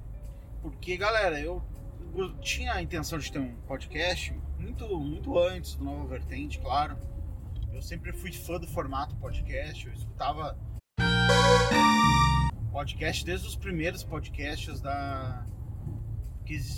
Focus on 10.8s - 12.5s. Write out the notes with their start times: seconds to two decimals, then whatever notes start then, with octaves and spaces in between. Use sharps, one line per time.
10.98 A#1 A#4 G5
11.29 B4 C#5
11.71 A3 C4 D4 A#5 D6 A#6
12.03 C2 D#3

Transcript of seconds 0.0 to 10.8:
Porque, galera, eu, eu tinha a intenção de ter um podcast muito, muito antes do Nova Vertente, claro. Eu sempre fui fã do formato podcast, eu escutava